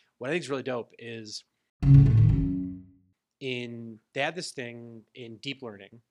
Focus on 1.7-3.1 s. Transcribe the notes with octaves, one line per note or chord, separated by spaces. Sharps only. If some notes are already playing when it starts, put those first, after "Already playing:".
C#3
A2
A2
D#3
F#2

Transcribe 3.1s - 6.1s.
in they had this thing in deep learning.